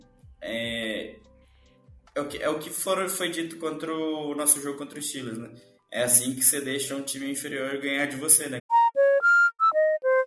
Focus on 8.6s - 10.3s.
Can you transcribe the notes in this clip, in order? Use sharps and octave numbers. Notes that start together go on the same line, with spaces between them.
A#5
C#5
F6
E6
D#5
C5